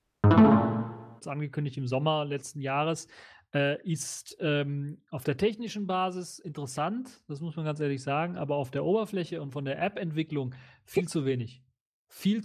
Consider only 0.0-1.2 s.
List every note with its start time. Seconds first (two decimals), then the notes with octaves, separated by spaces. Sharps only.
0.24 G#2
0.31 E3
0.38 A3
0.45 C#3
0.51 A#2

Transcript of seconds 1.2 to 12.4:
es angekündigt, im Sommer letzten Jahres, äh, ist ähm, auf der technischen Basis interessant, das muss man ganz ehrlich sagen, aber auf der Oberfläche und von der App-Entwicklung viel zu wenig viel